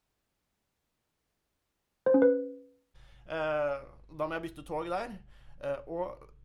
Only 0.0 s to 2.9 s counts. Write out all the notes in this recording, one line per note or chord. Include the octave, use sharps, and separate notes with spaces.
C5
C#4
B4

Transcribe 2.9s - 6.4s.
Eh, da må jeg bytte tog der. Eh, og